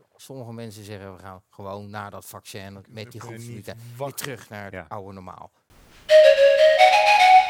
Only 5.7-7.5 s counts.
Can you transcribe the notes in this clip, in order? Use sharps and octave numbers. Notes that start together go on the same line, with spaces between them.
D#5
C#5
C#5
D#5
F#5
G#5
G#5
F#5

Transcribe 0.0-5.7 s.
Sommige mensen zeggen, we gaan gewoon na dat vaccin... met die groepsimmuniteit weer terug naar het Ja. oude normaal.